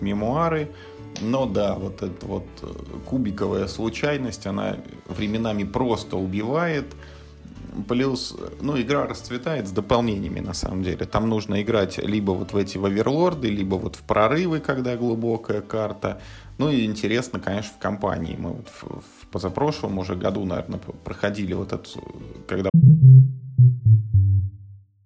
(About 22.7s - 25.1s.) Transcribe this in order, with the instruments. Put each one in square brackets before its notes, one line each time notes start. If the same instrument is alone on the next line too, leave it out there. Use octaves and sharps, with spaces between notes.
[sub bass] E3
C3
D#3
C3
B2
A2
G2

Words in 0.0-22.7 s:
мемуары, но да, вот эта вот э, кубиковая случайность, она временами просто убивает. Плюс, ну, игра расцветает с дополнениями, на самом деле. Там нужно играть либо вот в эти оверлорды, либо вот в прорывы, когда глубокая карта. Ну и интересно, конечно, в компании. Мы вот в, в позапрошлом уже году, наверное, проходили вот это, когда